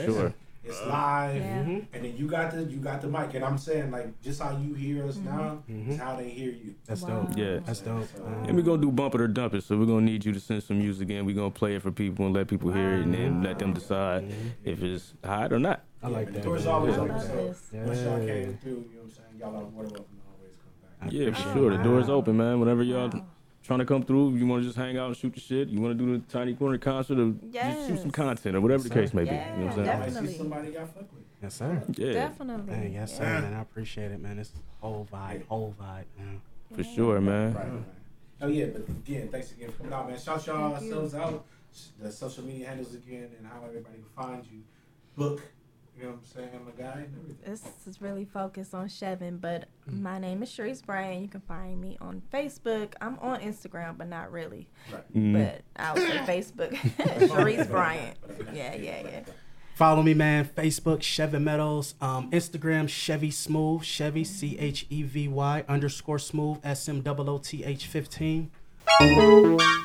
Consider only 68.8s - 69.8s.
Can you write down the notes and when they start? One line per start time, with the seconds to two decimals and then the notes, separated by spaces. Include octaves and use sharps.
68.87 E5 G#5 C#6 F6
69.00 D#2 D3 A#5 D#7
69.17 A3 G#4 B5
69.44 E3
69.58 C#6 D6 F6 G6 G#6 A#6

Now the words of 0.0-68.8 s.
sure. It's uh, live, Yeah. Mhm. and then you got the you got the mic, and I'm saying like just how you hear us mm-hmm. now mm-hmm. is how they hear you. That's Wow. dope. Yeah. That's dope. So- And we're gonna do bump it or dump it, so we're gonna need you to send some music in. We're gonna play it for people and let people hear it, and then let them decide if it's hot or not. I like the that. door's always I open. love So this. once y'all Yeah. came through, you know what I'm saying? Y'all are more than welcome to always come back. Yeah, for Oh, sure. The wow. door's open, man. Whenever y'all Wow. Trying to come through, you want to just hang out and shoot the shit. You want to do the tiny corner concert or just shoot some content or whatever the case may be. Yeah, you know what I'm I saying? might see Definitely. somebody got fuck with. Yes, sir. Yeah, Definitely. Hey, yes, sir, Yeah. man. I appreciate it, man. It's whole vibe, whole vibe, man. for sure, man. Right, right. Oh yeah, but again, thanks again for coming out, man. Shout y'all ourselves out. The social media handles again and how everybody can find you. Book, you know what I'm saying, my guy and everything. This is really focused on Chevin, but my name is Charise Bryan. You can find me on Facebook. I'm on Instagram, but not really. Right. Mm. But I would say Facebook. Charise Bryant. Yeah, yeah, yeah. Follow me, man. Facebook, Chevy Meadows. Um, Instagram, Chevy Smooth. Chevy, C H E V Y underscore smooth, S M O O T H 15.